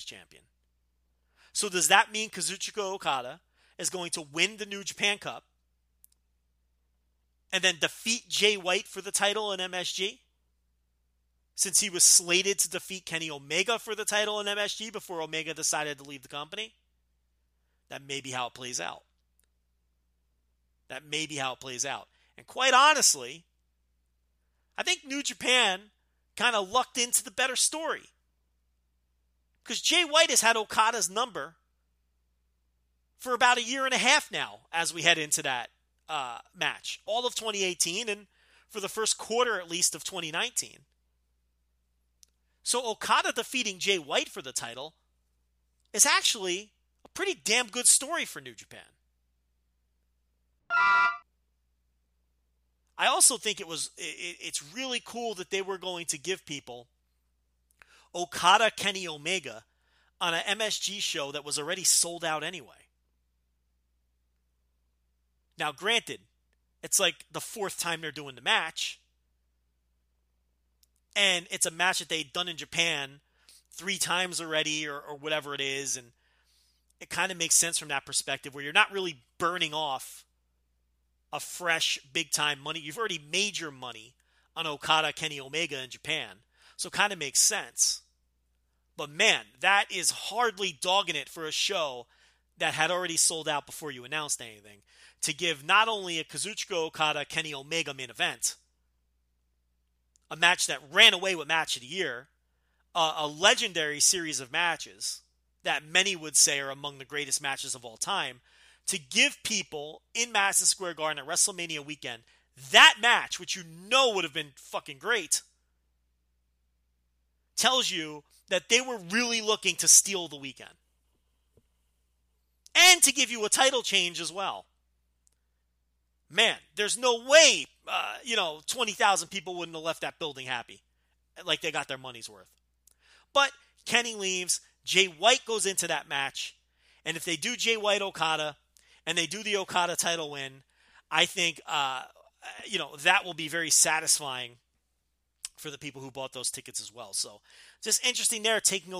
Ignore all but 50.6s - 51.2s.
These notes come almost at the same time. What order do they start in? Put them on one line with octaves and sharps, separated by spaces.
F5 E6 B5 D6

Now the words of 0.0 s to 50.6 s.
champion. So does that mean Kazuchika Okada is going to win the New Japan Cup and then defeat Jay White for the title in MSG? Since he was slated to defeat Kenny Omega for the title in MSG before Omega decided to leave the company? That may be how it plays out. That may be how it plays out. And quite honestly, I think New Japan kind of lucked into the better story. Because Jay White has had Okada's number for about a year and a half now as we head into that uh, match. All of 2018 and for the first quarter at least of 2019. So Okada defeating Jay White for the title is actually a pretty damn good story for New Japan.